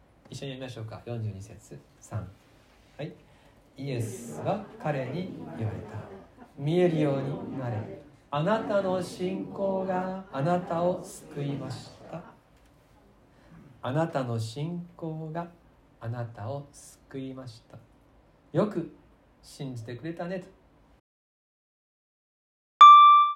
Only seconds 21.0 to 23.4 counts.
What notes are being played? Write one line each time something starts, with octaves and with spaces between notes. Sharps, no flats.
D6